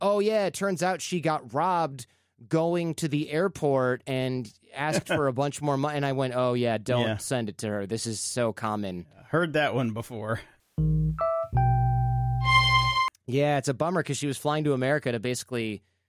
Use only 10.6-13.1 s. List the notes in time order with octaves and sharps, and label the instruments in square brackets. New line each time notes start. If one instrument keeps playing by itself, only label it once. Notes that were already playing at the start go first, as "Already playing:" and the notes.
[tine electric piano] A#1 D#3
E5 D6 E6
A#1 B2 G5
[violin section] C6